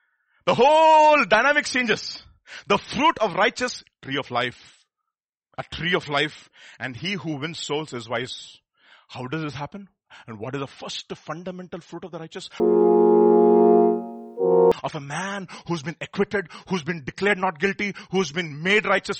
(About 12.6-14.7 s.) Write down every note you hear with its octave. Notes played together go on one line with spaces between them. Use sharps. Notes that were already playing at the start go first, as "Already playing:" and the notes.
Already playing: F#3 A#3 F4 G#4
F3 C4 F#4 A#4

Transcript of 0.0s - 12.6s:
The whole dynamics changes. The fruit of righteous, tree of life. A tree of life. And he who wins souls is wise. How does this happen? And what is the first fundamental fruit of the righteous?